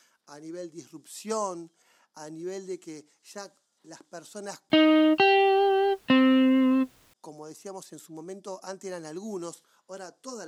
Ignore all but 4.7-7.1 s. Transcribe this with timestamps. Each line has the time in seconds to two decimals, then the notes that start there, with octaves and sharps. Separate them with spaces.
4.73 D#4
5.20 G4
6.10 C4